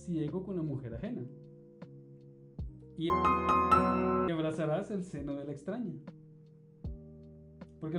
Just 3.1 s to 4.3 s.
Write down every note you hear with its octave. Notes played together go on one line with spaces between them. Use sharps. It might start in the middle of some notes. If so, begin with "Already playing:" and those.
Already playing: E2 B2 F#3 C6
D#6
D#6
B2 F#3 E6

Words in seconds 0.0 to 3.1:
ciego con la mujer ajena? Y